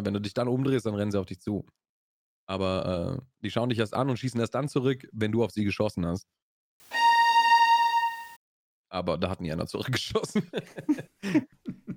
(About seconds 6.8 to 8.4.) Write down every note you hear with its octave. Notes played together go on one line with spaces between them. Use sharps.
A#5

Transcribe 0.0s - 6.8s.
Wenn du dich dann umdrehst, dann rennen sie auf dich zu. Aber äh, die schauen dich erst an und schießen erst dann zurück, wenn du auf sie geschossen hast.